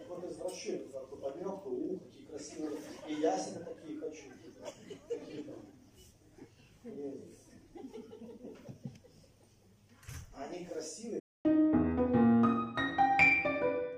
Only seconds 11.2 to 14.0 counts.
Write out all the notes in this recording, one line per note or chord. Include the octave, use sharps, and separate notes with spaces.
D#4
E2
B3
A#2
D#6
A#6
G5
D7
D5
B4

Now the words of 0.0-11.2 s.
вот извращенец, кто поднял, кто, у, какие красивые. И я себе такие хочу. Они красивые,